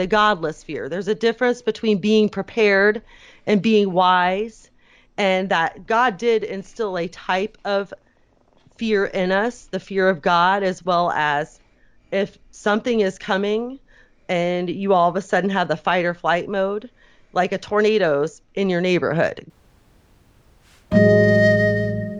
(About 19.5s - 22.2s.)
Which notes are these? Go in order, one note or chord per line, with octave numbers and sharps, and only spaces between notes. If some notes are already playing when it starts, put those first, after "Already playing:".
A1 F#3 G#3 D#5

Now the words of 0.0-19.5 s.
the godless fear. There's a difference between being prepared and being wise, and that God did instill a type of fear in us, the fear of God, as well as if something is coming and you all of a sudden have the fight or flight mode, like a tornado's in your neighborhood.